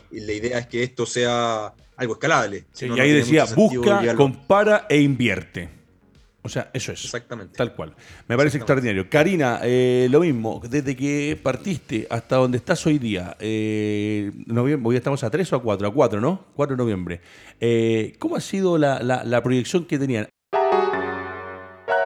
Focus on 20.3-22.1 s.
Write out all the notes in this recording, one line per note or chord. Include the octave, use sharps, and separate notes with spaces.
G4 G#4 E5 F#5 A5 A#5
G3 F#4 G#4
F#2 A6
A#4 C#5 E5 F#5 A#5 F#6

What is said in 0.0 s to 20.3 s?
y la idea es que esto sea algo escalable. Sí, Si no, y ahí decía, busca, compara e invierte. O sea, eso es. Exactamente. Tal cual. Me parece extraordinario. Karina, eh, lo mismo, desde que partiste hasta donde estás hoy día, eh, noviembre, hoy estamos a 3 o a 4, a 4, ¿no? 4 de noviembre. Eh, ¿Cómo ha sido la, la- la proyección que tenían?